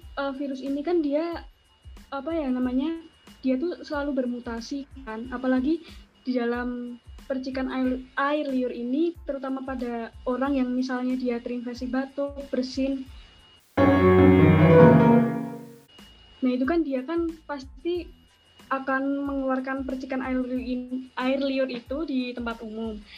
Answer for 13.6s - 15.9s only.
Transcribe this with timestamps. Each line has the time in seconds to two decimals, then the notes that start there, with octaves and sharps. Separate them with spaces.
13.77 F#2 C#4 C#5
13.99 F#3
14.18 F#2
14.39 D#3
14.59 E3 C#5
14.70 B4
14.79 C#3 A#3 A#4
15.00 A#3 A#4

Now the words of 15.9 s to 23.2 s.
Nah itu kan dia kan pasti akan mengeluarkan percikan air liur, air liur itu di tempat umum.